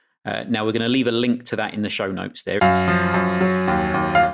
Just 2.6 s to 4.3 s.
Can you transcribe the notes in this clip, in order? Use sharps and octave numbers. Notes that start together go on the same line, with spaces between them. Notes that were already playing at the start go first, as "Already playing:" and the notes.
F#2 F5
F3
F#2
F#3
D#2
D#2
F5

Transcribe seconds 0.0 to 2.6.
Uh, now, we're going to leave a link to that in the show notes there.